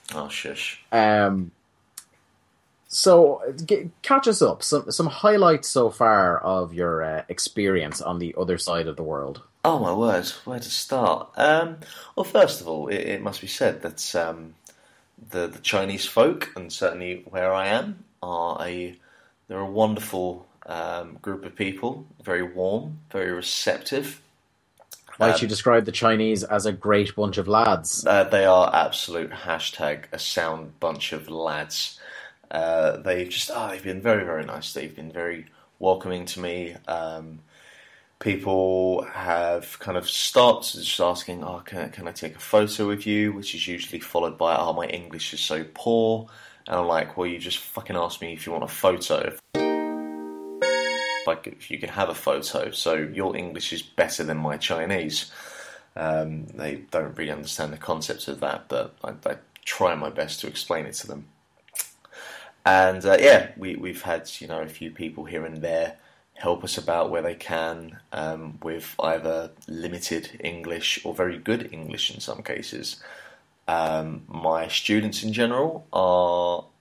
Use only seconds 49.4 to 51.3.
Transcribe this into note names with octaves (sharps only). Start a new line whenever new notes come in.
A#3 D#4 G4 G5
C5 A#5 G#6 C#7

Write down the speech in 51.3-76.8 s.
I could, if you could have a photo. So your English is better than my Chinese. Um, they don't really understand the concept of that, but I, I try my best to explain it to them. And uh, yeah, we, we've had you know a few people here and there help us about where they can um, with either limited English or very good English in some cases. Um, my students in general are